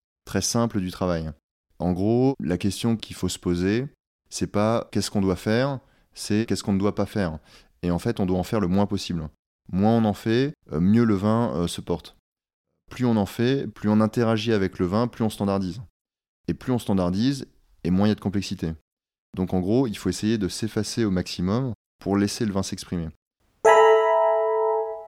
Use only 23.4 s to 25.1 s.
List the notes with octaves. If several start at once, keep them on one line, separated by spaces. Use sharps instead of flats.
A4 E5 G#5 A#5 B5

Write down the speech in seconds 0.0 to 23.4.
très simple du travail. En gros, la question qu'il faut se poser, c'est pas qu'est-ce qu'on doit faire, c'est qu'est-ce qu'on ne doit pas faire. Et en fait, on doit en faire le moins possible. Moins on en fait, euh, mieux le vin se porte. Plus on en fait, plus on interagit avec le vin, plus on standardise. Et plus on standardise, et moins il y a de complexité. Donc en gros, il faut essayer de s'effacer au maximum pour laisser le vin s'exprimer.